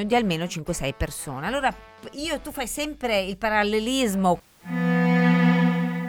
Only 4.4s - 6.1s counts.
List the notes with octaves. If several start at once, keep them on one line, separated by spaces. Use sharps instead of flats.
F3 B3